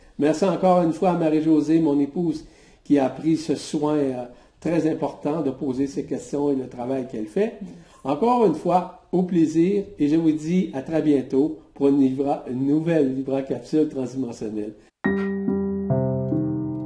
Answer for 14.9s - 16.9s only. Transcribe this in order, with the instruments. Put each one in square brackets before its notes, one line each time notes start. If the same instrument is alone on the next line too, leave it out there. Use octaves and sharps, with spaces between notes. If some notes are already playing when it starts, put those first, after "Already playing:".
[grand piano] G3 A#6
G3
C3
D#3